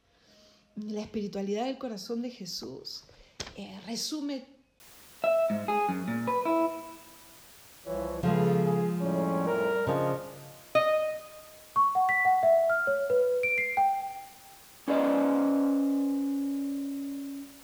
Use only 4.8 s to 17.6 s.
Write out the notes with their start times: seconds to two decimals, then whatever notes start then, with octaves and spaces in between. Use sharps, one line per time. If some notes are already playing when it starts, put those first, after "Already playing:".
5.24 E5
5.50 G#2
5.68 G#4
5.89 F#2
6.08 A#2
6.28 B4
6.45 E4
7.86 C2 E3 F3 C#5
8.23 C#3 F3 G#3 B3 A4 F5
8.64 G#4
9.01 F2 A2 G3 C#4
9.47 A#4
9.87 C#3 F3 D4 D#5
10.75 D#5
11.76 C#6
11.95 F#5
12.09 B6
12.25 F#5
12.43 E5
12.70 F6
12.87 C#5
13.10 B4
13.43 D7
13.58 C7
13.77 G5
14.88 C#4 B4 C5 D5 D#5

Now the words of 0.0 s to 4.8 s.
La espiritualidad del corazón de Jesús eh, resume